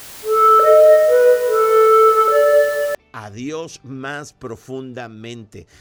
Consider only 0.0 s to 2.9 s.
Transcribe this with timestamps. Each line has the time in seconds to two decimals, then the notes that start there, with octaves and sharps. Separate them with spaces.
0.24 A4
0.62 D#5
1.08 B4
1.47 A4
2.30 D5